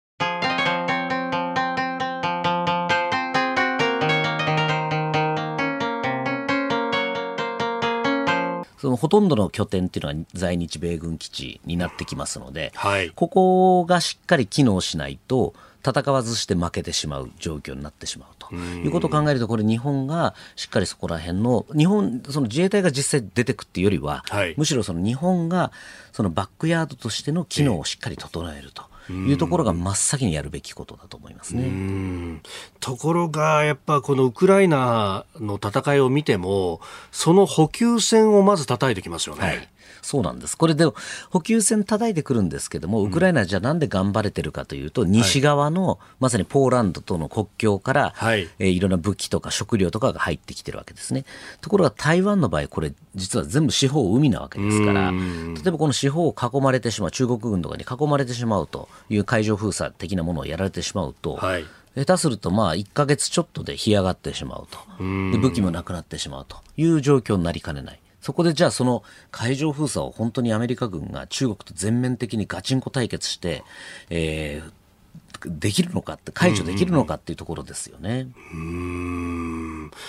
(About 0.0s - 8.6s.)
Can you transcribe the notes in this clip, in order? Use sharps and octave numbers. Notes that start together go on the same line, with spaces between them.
F3 G#4
C4 F5
D#5
C#5
F3 C5
C4 C#5
C4
F3
C4
C4
C4
F3
F3
F3
F3 C5
C4 C5
C4 G#4
C4 F#4
A#3 A#4
D#3
C#5
A#3
D#5
D#3
A#4
D#3 C5
D#3
D#3
A#3
C#4
A#3
C3
C#4
C#4 C5
A#3
F#3 C#5
A#3
A#3 C5
A#3
A#3 G#4
C#4
F3 C5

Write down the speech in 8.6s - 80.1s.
そのほとんどの拠点っていうのは在日米軍基地になってきますので、はい、ここがしっかり機能しないと、戦わずして負けてしまう状況になってしまうということを考えると、これ、日本がしっかりそこら辺の、日本、その自衛隊が実際出てくっていうよりは、はい、むしろその日本がそのバックヤードとしての機能をしっかり整えると。いうところが真っ先にやるべきことだと思いますね。ところが、やっぱこのウクライナの戦いを見ても、その補給線をまず叩いてきますよね。はいそうなんです。これで補給線叩いてくるんですけども、ウクライナじゃなんで頑張れてるかというと、西側の、まさにポーランドとの国境から、はい、えー、いろんな武器とか食料とかが入ってきてるわけですね。ところが台湾の場合、これ実は全部四方海なわけですから、例えばこの四方を囲まれてしまう、中国軍とかに囲まれてしまうという海上封鎖的なものをやられてしまうと、はい。下手するとまあ1か月ちょっとで干上がってしまうと。で武器もなくなってしまうという状況になりかねないそこでじゃあその海上封鎖を本当にアメリカ軍が中国と全面的にガチンコ対決して、えー、できるのかって、解除できるのかっていうところですよね。うん、